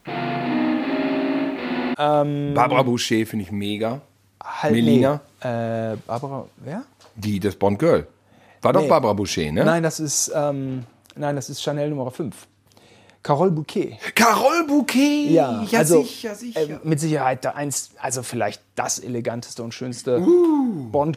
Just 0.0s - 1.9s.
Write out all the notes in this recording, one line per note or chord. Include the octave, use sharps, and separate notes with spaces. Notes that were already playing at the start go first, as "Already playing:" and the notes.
C#3 E3 F#3 B3 F4 A4
B3 C4 D#4
C4 C#4 E4 G4 D#5
B3 C4 F4 F#4 B4 C#5